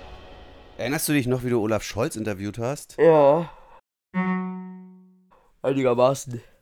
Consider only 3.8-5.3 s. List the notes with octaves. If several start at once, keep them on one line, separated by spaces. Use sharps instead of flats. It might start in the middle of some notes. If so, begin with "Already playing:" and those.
F#3